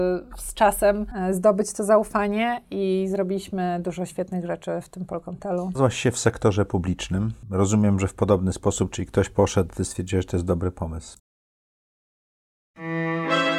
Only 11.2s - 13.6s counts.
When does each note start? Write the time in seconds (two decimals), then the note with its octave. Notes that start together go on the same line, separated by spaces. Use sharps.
12.80 E3
13.26 C#4 C5 E5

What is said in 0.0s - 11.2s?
z czasem zdobyć to zaufanie i zrobiliśmy dużo świetnych rzeczy w tym Polkomtelu. Znalazłaś się w sektorze publicznym. Rozumiem, że w podobny sposób, czyli ktoś poszedł, ty stwierdziłeś, że to jest dobry pomysł.